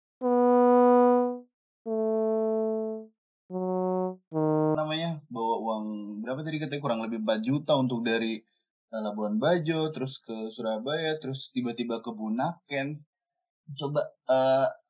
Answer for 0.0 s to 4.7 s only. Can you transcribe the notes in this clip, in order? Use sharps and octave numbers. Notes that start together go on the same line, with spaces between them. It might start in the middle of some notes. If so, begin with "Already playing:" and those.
B3
A3
F#3
D#3